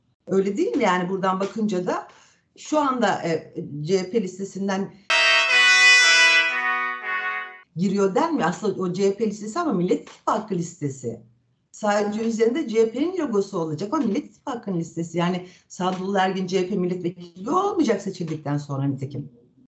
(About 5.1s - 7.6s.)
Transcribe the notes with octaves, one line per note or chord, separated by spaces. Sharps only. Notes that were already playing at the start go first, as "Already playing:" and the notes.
Already playing: A#3 D#4 F#4 E5
B3 F#4 B4
A#3 E4
B3 F#4
G#3 B3 F#4